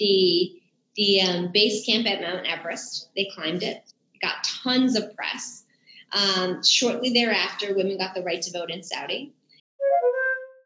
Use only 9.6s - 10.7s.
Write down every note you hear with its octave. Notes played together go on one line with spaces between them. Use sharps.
C#5
F5
B4
C5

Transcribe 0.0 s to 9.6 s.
the, the um, base camp at Mount Everest. They climbed it, got tons of press. Um, shortly thereafter, women got the right to vote in Saudi.